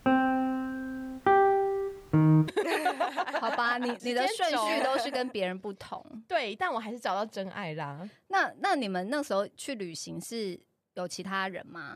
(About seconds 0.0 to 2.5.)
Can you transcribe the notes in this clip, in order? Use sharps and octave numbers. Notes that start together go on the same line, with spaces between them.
C4
G4
D#3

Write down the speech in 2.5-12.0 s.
好吧，你你的顺序都是跟别人不同。对，但我还是找到真爱啦。那那你们那时候去旅行是有其他人吗？